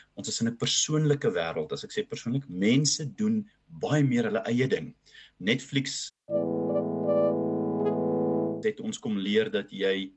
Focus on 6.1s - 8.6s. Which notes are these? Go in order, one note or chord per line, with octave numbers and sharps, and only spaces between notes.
A2 E3 G#3 B3 D5
D5
D5
G#4